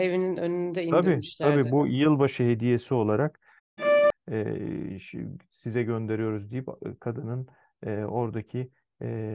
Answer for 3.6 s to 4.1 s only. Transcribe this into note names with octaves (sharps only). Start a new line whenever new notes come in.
D5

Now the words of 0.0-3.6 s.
evinin önünde tabii tabii indirmişlerdi. bu yılbaşı hediyesi olarak